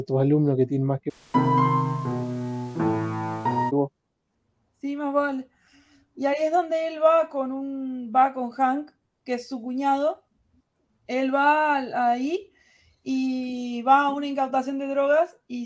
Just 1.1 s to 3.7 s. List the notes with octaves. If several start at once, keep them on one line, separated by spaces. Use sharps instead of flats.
C3 D#3 B5
C6
B2
A2 E3
B2 A#5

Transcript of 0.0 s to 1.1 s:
tus alumnos que tienen más que